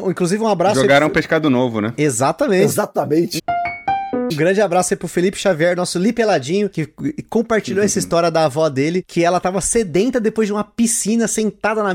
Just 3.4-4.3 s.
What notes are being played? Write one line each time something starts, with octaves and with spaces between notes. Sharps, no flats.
F5
C#7
G5
B3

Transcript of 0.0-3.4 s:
Inclusive, um abraço. Jogaram um pescado novo, né? Exatamente. Exatamente.